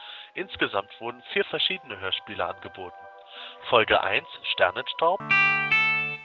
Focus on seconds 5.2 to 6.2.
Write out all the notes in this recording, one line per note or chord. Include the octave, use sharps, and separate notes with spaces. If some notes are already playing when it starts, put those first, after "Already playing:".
Already playing: D3 A3
G4
A4